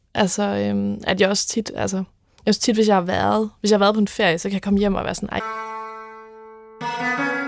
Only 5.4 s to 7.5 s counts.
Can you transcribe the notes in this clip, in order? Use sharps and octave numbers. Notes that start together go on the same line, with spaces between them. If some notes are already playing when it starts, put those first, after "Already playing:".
Already playing: A3
A#3
B3
C#4